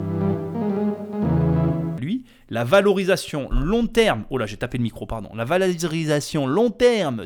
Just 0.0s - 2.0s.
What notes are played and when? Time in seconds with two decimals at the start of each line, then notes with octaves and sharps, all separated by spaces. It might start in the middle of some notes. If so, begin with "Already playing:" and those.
Already playing: G2 E3
0.21 G3
0.55 A#3
0.61 G#3
0.70 G3
0.76 G#3
1.13 G#3
1.22 E2 C#3 E3 A#3
1.56 E4